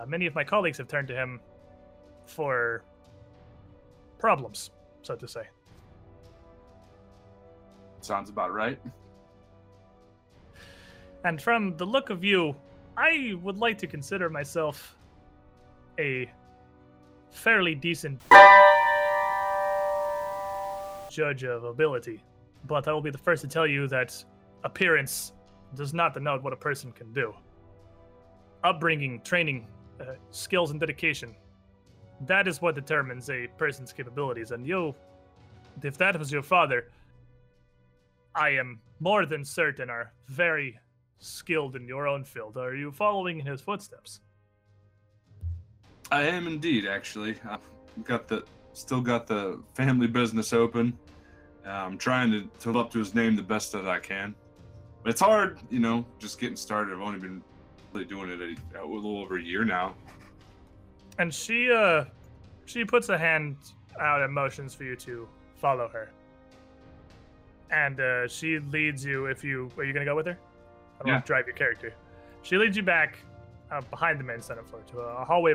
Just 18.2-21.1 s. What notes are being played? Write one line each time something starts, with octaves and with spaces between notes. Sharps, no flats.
D5 G5 A#5 B5